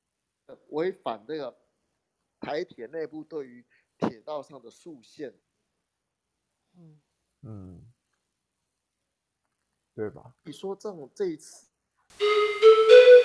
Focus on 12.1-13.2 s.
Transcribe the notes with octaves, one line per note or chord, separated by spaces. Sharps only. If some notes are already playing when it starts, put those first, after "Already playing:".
G#4
A4
B4